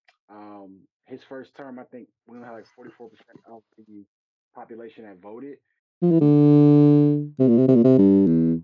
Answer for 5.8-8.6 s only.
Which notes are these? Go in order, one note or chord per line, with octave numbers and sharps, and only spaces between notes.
F3
E3
D3
C3
A#2
C3
C3
A#2
C3
G2
E2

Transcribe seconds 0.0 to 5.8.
um, his first term, I think we only had like 44% of the population that voted.